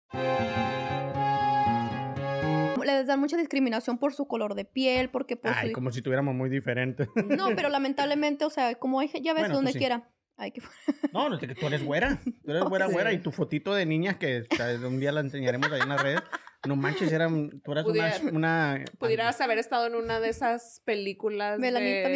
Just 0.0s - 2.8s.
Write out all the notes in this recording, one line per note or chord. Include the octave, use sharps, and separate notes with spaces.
C3 F4 G#4 C5 G5
A#2
C3
A#2
C3
C#3
C#3 G#4 C#5 G#5
C3
A#2
C3
C#3 G#4 C#5 G#5
D#3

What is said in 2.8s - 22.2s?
Mm, les dan mucha discriminación por su color de piel, porque por Ay, su... como si tuviéramos muy diferentes. No, pero lamentablemente, o sea, como hay, ya ves Bueno, donde pues sí. quiera. Ay, qué... No, no, tú eres güera. Tú eres güera, Sí. güera. Y tu fotito de niña, que o sea, un día la enseñaremos ahí en las redes. No manches, era, tú eras Pudiera- una, una... Pudieras haber estado en una de esas películas Melanita de...